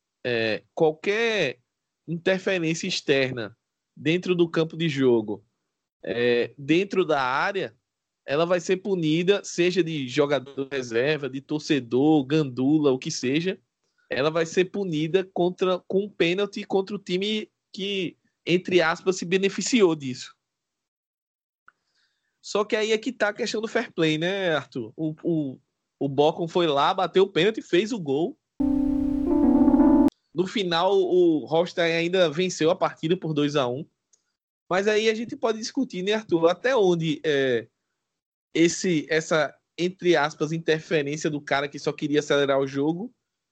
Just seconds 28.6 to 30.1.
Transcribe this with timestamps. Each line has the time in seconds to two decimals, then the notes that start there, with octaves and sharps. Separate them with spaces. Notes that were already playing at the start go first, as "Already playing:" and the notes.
Already playing: C4 D4
29.27 F4
29.31 D4 E4
29.43 B3 C#4
29.55 C4 D4
29.67 C#4 D#4
29.79 D4 E4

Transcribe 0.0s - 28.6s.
é, qualquer interferência externa dentro do campo de jogo, é, dentro da área, ela vai ser punida, seja de jogador reserva, de torcedor, gandula, o que seja, ela vai ser punida contra com um pênalti contra o time que entre aspas, se beneficiou disso. Só que aí é que tá a questão do fair play, né, Arthur? O, o, o Bocon foi lá, bateu o pênalti, fez o gol.